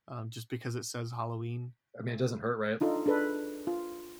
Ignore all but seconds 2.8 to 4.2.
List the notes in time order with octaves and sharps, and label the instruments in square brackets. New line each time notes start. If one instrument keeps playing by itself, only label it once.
[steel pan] D4 D#4 F4 A4
D4 G#4 A4 B4
F4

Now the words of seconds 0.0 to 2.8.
um, just because it says Halloween. I mean, it doesn't hurt, right?